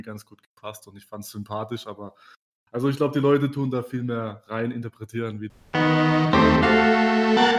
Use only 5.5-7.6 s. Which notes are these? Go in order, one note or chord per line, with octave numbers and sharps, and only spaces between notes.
D#3 B3
D#2 A3 C4 G4 C5
A3 F#4 A4 F5
A#3 F#5 A5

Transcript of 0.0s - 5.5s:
ganz gut gepasst und ich fand es sympathisch, aber also ich glaube, die Leute tun da viel mehr rein interpretieren, wie